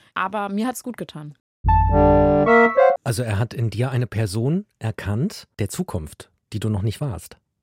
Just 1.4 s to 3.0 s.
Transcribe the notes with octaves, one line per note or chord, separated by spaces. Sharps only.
G#1 F2 A5
D3 G3
A#3 A#4 E5 C#6 E6 B6
C5 C#5 F5 F#5